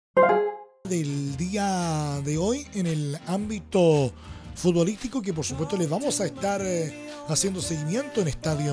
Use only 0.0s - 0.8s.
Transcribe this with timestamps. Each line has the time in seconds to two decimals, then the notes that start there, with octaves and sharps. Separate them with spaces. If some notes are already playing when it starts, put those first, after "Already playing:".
0.17 C5
0.23 F5
0.29 G#4